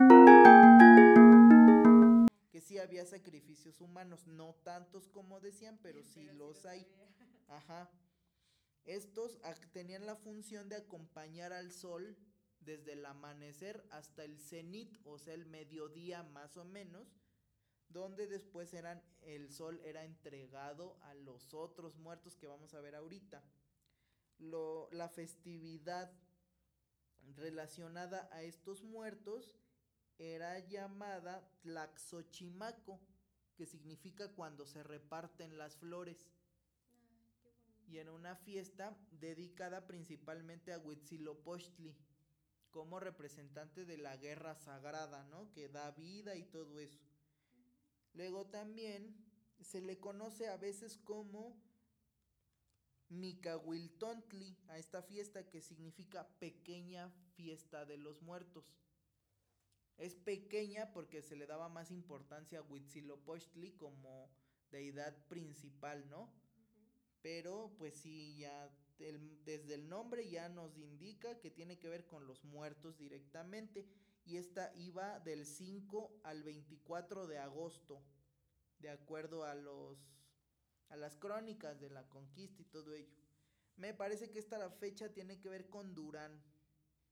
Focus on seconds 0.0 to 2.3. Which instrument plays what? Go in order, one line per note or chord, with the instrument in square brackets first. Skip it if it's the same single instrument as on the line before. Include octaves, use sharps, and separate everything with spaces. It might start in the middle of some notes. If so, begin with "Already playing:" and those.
Already playing: [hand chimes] C4
F4 A#4 A#5
G#4 G#5 G#6
A#3 G5 G6
A#3
F4 G#5 G#6
G#4
A#3
A#3
D#4
G#4
A#3
A#3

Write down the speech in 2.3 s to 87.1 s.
que sí había sacrificios humanos, no tantos como decían, pero sí los hay. Ajá. Estos tenían la función de acompañar al sol desde el amanecer hasta el cenit, o sea, el mediodía más o menos, donde después eran el sol era entregado a los otros muertos que vamos a ver ahorita. Lo, la festividad relacionada a estos muertos era llamada Tlaxochimaco, que significa cuando se reparten las flores. y era una fiesta dedicada principalmente a Huitzilopochtli, como representante de la guerra sagrada, ¿no? Que da vida y todo eso. Luego también se le conoce a veces como Micahuiltontli a esta fiesta que significa pequeña fiesta de los muertos. Es pequeña porque se le daba más importancia a Huitzilopochtli como deidad principal, ¿no? Pero pues sí, ya desde el nombre ya nos indica que tiene que ver con los muertos directamente. Y esta iba del 5 al 24 de agosto, de acuerdo a los a las crónicas de la conquista y todo ello. Me parece que esta fecha tiene que ver con Durán,